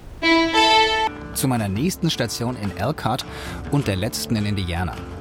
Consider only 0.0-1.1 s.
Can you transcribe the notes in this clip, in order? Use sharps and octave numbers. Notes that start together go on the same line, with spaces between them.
E4
A4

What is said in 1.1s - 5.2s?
Zu meiner nächsten Station in Elkhart und der letzten in Indiana.